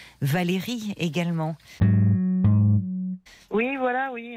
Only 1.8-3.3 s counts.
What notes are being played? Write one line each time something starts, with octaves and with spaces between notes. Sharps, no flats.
G#2 F#3
G#2